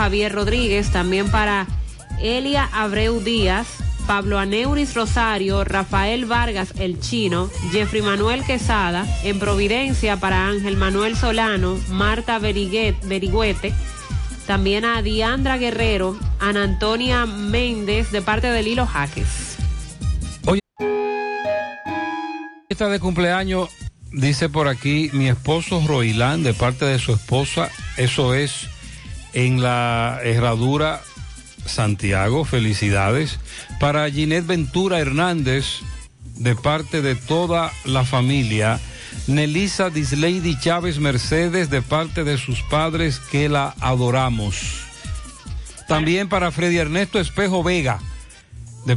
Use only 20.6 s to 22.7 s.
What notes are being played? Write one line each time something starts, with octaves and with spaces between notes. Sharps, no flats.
B3 G#4 G5 G#5
D5 D#5
D#4 E4 G#5